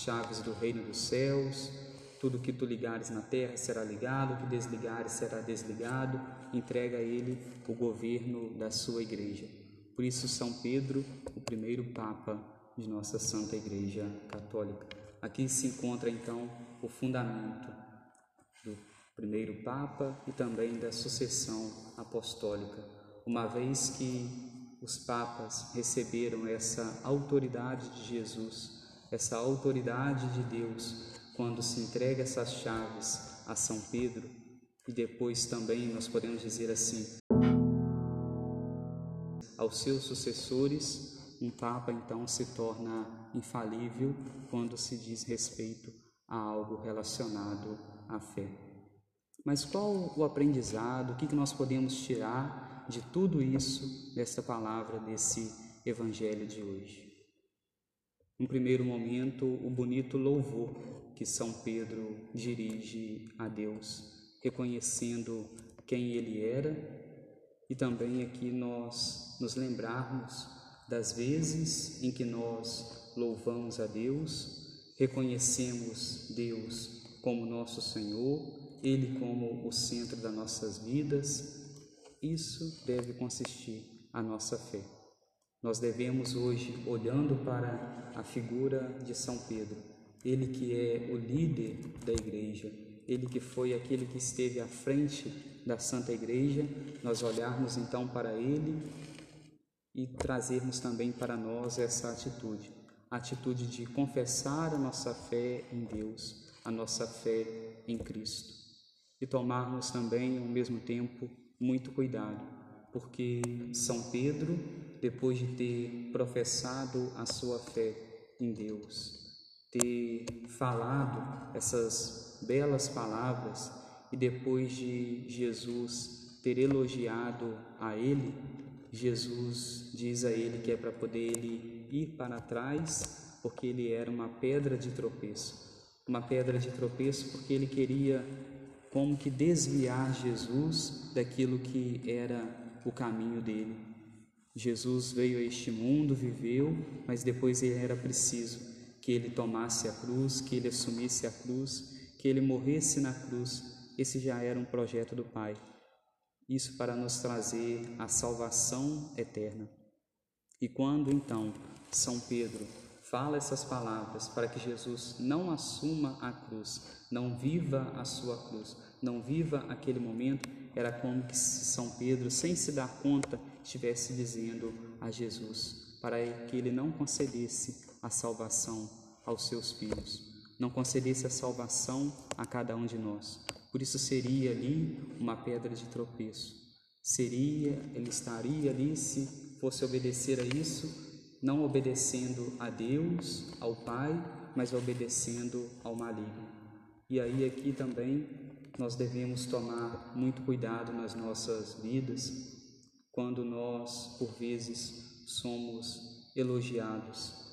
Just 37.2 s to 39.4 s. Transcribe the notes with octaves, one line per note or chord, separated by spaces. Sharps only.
E2 B2 A3